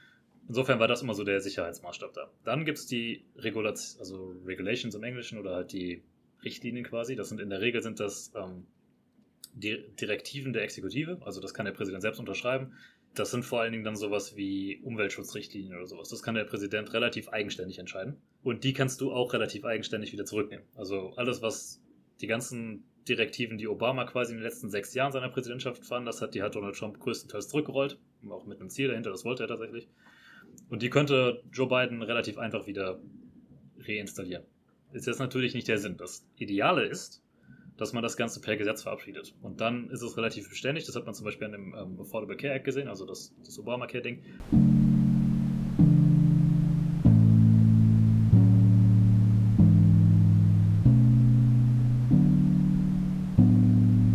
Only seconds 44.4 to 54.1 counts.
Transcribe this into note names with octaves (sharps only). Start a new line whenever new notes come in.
C#3 F#3 A3 D4
C#3 E3 G#3 D4
A2 E3 A3 C#4
A2 F#3 C#4
G#2 E3 G#3 D4
B2 A3 C#4
D3 F#3 B3 D4
A2 F#3 B3 D4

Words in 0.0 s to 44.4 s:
Insofern war das immer so der Sicherheitsmaßstab da. Dann gibt es die Regulation, also Regulations im Englischen oder halt die Richtlinien quasi. Das sind in der Regel sind das ähm, die Direktiven der Exekutive, also das kann der Präsident selbst unterschreiben. Das sind vor allen Dingen dann sowas wie Umweltschutzrichtlinien oder sowas. Das kann der Präsident relativ eigenständig entscheiden. Und die kannst du auch relativ eigenständig wieder zurücknehmen. Also alles, was die ganzen Direktiven, die Obama quasi in den letzten sechs Jahren seiner Präsidentschaft fand, das hat die hat Donald Trump größtenteils zurückgerollt, auch mit einem Ziel dahinter, das wollte er tatsächlich. Und die könnte Joe Biden relativ einfach wieder reinstallieren. ist jetzt natürlich nicht der Sinn. Das Ideale ist, dass man das Ganze per Gesetz verabschiedet. Und dann ist es relativ beständig. Das hat man zum Beispiel an dem ähm, Affordable Care Act gesehen, also das, das Obamacare-Ding.